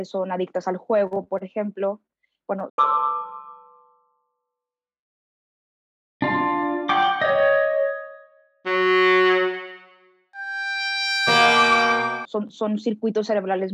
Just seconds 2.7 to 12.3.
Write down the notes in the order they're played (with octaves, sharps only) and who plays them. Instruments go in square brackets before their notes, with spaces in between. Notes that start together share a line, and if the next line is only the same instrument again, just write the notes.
[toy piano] B4 A5 C6 D6 E6
[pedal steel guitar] D4 F4
F#5 G5 D6
C#5 D#5
[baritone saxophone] F#3
[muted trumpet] G5
[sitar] B2 A#3 [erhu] D6